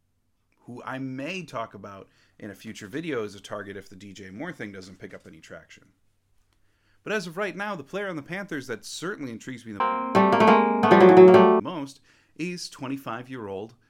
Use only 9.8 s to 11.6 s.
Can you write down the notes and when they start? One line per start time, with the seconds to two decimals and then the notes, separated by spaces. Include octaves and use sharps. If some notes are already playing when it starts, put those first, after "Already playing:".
Already playing: A#3 C4
10.15 G3 A3
10.32 A#3
10.40 A3
10.47 G#3 A#3
10.83 A3 B3
10.91 F3 G3
11.00 F#3
11.09 E3
11.17 F#3
11.28 A#3
11.34 G3 A3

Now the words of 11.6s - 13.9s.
most is 25 year old